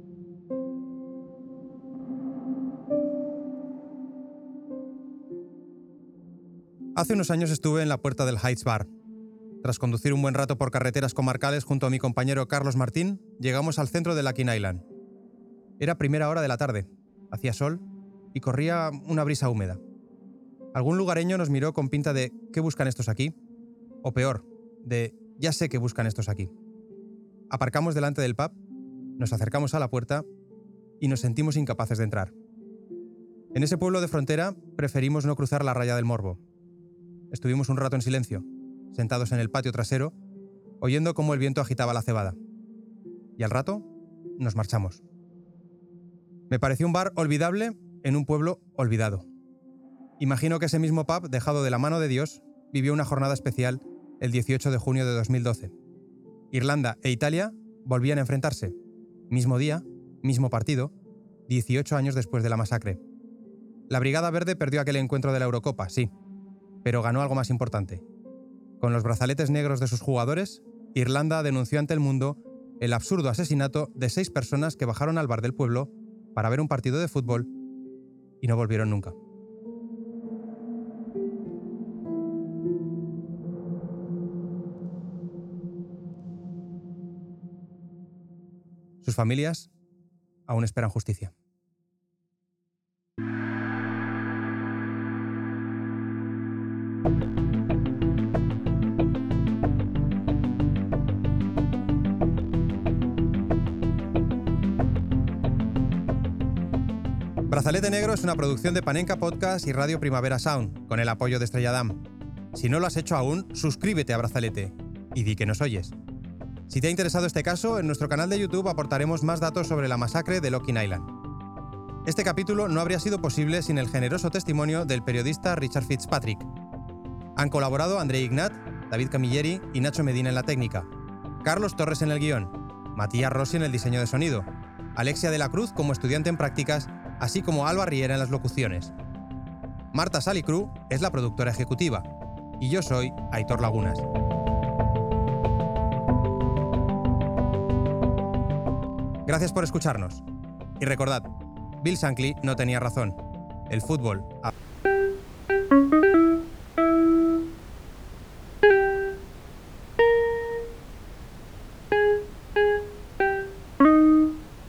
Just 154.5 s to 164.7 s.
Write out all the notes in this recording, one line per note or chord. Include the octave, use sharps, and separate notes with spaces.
G4
G4
C#4
D#4
G4
E4
E4
G#4
G4
A#4
G#4
G#4
G4
C#4
D#4